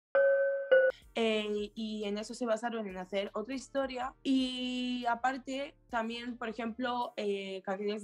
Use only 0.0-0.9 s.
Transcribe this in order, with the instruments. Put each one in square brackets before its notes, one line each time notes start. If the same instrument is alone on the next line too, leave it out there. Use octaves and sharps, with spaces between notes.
[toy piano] C#5
C5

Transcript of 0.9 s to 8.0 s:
eh, y en eso se basaron en hacer otra historia. Y aparte, también, por ejemplo, canciones